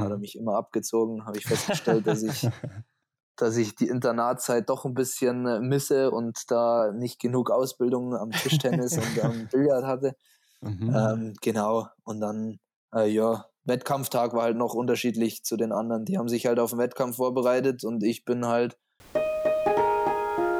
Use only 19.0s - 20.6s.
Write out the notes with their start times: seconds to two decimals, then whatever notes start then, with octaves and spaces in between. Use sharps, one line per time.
19.15 D#5
19.45 D#5
19.66 G#4
19.77 A#4
20.06 G#4
20.38 F4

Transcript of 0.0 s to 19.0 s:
hat er mich immer abgezogen, habe ich festgestellt, dass ich, dass ich die Internatszeit doch ein bisschen äh, misse und da nicht genug Ausbildung am Tischtennis und am Billard hatte. Mhm. Ähm, genau. Und dann, äh, ja, Wettkampftag war halt noch unterschiedlich zu den anderen. Die haben sich halt auf den Wettkampf vorbereitet und ich bin halt